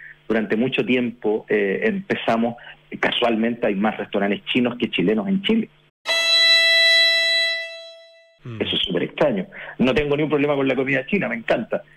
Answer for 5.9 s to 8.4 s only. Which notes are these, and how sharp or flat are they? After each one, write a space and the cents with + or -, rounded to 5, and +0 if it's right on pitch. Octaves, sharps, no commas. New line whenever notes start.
E5 +5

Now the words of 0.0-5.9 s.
Durante mucho tiempo eh, empezamos, casualmente hay más restaurantes chinos que chilenos en Chile.